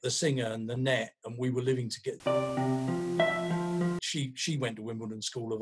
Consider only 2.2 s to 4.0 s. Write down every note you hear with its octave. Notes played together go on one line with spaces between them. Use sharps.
C3 D5
C3
F3
F3 E5
F3
F3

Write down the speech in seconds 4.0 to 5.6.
She she went to Wimbledon School of